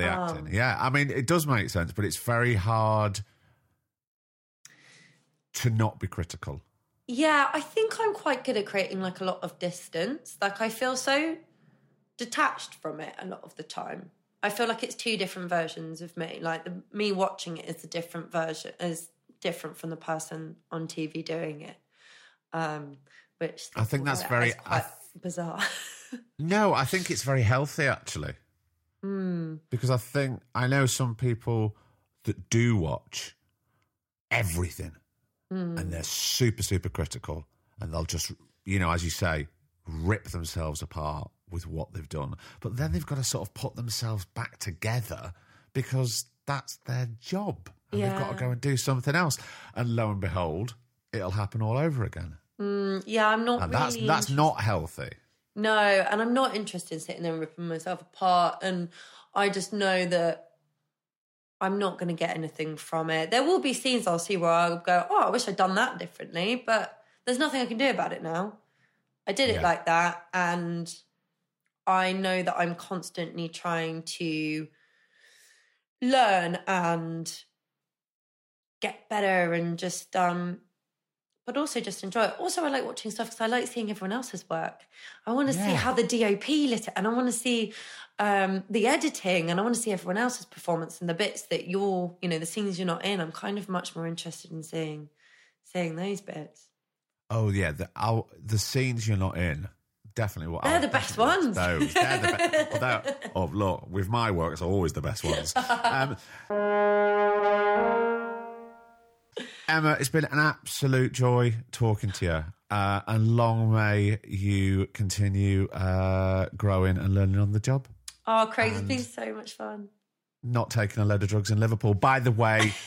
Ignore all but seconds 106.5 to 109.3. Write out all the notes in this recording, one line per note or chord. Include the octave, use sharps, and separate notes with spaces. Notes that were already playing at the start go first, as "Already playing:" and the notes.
Already playing: G#3
G#3
A#3